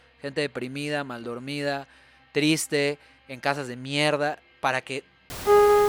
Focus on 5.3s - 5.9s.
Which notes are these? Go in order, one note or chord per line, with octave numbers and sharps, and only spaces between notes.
G#4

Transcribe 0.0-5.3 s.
Gente deprimida, mal dormida, triste, en casas de mierda, para que